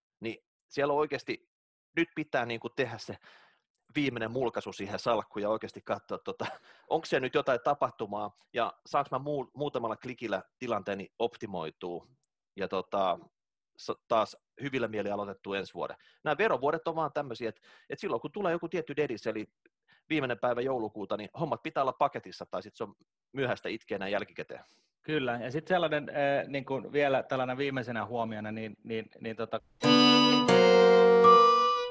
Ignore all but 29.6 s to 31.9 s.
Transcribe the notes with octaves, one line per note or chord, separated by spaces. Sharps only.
D3 B3 B5
F#3 A#3 C5
B4 D6